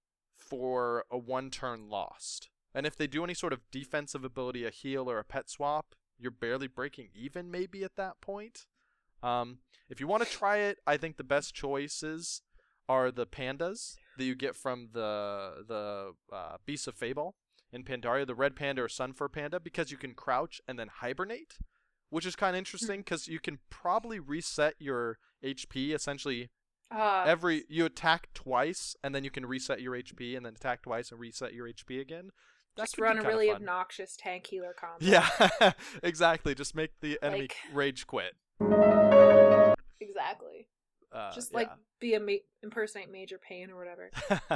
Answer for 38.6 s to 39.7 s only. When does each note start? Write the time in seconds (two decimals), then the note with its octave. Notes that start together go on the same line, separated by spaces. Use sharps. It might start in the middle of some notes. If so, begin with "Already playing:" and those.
Already playing: A1 G#2 F#3 C#4
38.71 D#5
38.82 E5
38.91 D#5
39.12 C#5
39.20 D#5
39.30 C#5
39.51 D#5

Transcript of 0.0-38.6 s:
for a one turn lost. And if they do any sort of defensive ability, a heal or a pet swap, you're barely breaking even maybe at that point. Um, if you want to try it, I think the best choices are the pandas that you get from the the uh, Beasts of Fable in Pandaria, the red panda or sunfur panda, because you can crouch and then hibernate, which is kind of interesting because you can probably reset your HP essentially Uh, every you attack twice and then you can reset your HP and then attack twice and reset your HP again. Just run a really obnoxious tank healer combo. Yeah, exactly. Just make the enemy Like- rage quit.